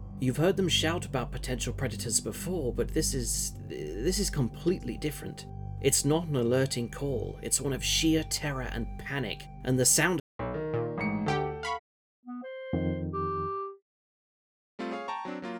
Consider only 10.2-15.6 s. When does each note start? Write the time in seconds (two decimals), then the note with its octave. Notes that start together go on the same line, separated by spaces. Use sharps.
10.39 B1
10.54 D#3
10.74 A#2
10.98 A1 G#2 C#7
11.26 D2 G4 A4 F#5 G5
11.63 F5 B5 C#6
12.25 B3
12.43 C5
12.73 F2 D#3
13.13 G4
14.79 G3 A3 C4 F4
14.91 G#4 C#5 F5
15.08 G5 A5 A#5 C#6
15.25 F#3 C4 D4
15.42 F#3 A#3 F4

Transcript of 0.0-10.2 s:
You've heard them shout about potential predators before, but this is this is completely different. It's not an alerting call, it's one of sheer terror and panic, and the sound